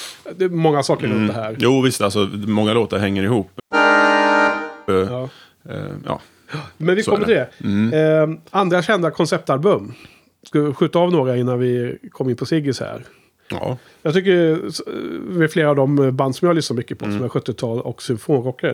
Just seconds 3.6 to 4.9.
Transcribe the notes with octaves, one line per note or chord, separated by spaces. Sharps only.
G#3 D4 D#4 A#4 G5 F6